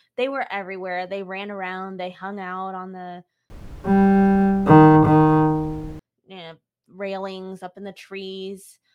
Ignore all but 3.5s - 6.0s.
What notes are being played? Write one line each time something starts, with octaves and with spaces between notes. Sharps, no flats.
G3
D#3
D#3